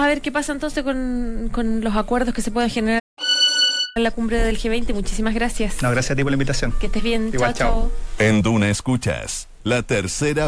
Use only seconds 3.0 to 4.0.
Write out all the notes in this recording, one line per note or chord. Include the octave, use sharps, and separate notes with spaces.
F#6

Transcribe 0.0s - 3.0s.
a ver qué pasa entonces con, los acuerdos que se pueden generar